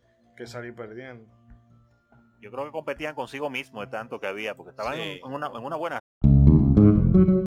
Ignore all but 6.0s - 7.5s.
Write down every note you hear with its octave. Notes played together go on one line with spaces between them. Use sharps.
C#2
D#2
C#2
G#2
F1
F#3
F#3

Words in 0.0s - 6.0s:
que salir perdiendo yo creo que competían consigo mismo de tanto que había, porque estaban en, una, buena